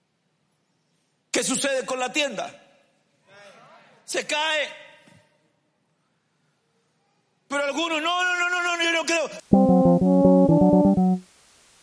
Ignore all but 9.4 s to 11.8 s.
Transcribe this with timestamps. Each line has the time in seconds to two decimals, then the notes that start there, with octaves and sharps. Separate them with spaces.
9.53 G3 C4
9.69 F#3
9.85 F3
10.01 F#3 C#4
10.24 F#3
10.49 E3 D4
10.61 F#3
10.73 F#3
10.85 G3
10.97 F#3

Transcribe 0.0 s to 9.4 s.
¿Qué sucede con la tienda? Se cae. Pero algunos, no, no, no, no, no, yo no creo.